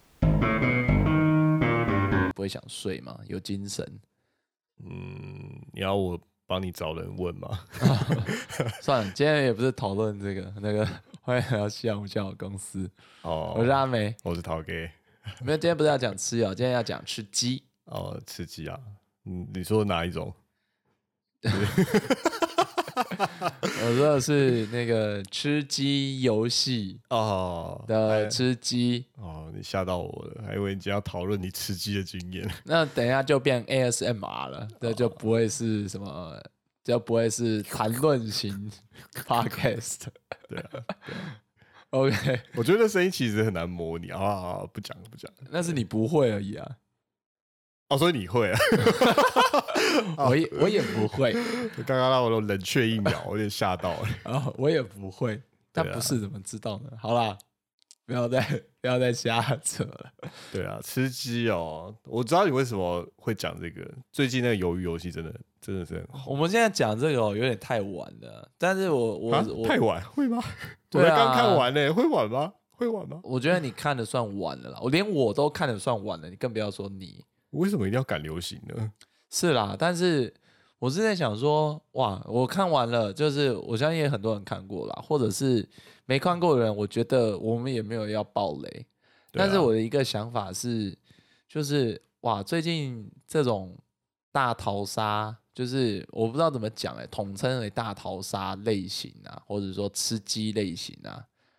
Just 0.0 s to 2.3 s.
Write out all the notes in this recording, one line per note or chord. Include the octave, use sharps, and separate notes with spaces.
G#1
A2
B2
G1
D#3
A#2
G2
F#2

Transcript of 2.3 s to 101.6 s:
不会想睡吗？有精神？嗯，你要我帮你找人问吗？算了，今天也不是讨论这个，那个欢迎来到西洋无教公司哦，我是阿梅，我是陶哥。没有，今天不是要讲吃药，今天要讲吃鸡。哦，吃鸡啊！嗯，你说哪一种？我说的是那个吃鸡游戏哦的吃鸡哦，你吓到我了，还以为你要讨论你吃鸡的经验。那等一下就变 ASMR 了，这就不会是什么，就不会是谈论型 Podcast。对啊，OK，我觉得声音其实很难模拟啊，不讲不讲，那是你不会而已啊。哦，所以你会啊？我也我也不会。刚刚让我冷却一秒，我有点吓到了。哦， 我也不会。但不是怎么知道呢？好啦，不要再不要再瞎扯了。对啊，吃鸡哦，我知道你为什么会讲这个。最近那个鱿鱼游戏真的真的是很好。我们现在讲这个哦，有点太晚了。但是我我我太晚会吗？对啊，刚看完呢，会晚吗？会晚吗？我觉得你看的算晚了啦。我连我都看的算晚了，你更不要说你。为什么一定要赶流行呢？是啦，但是我是在想说，哇，我看完了，就是我相信也很多人看过啦，或者是没看过的人，我觉得我们也没有要爆雷。但是我的一个想法是，就是哇，最近这种大逃杀，就是我不知道怎么讲哎，统称为大逃杀类型啊，或者说吃鸡类型啊